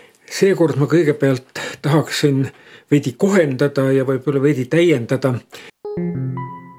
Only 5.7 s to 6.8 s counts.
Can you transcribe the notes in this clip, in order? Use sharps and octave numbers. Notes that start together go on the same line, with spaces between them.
G#4
F3
C3
B5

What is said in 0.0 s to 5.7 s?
seekord ma kõigepealt tahaksin veidi kohendada ja võib-olla veidi täiendada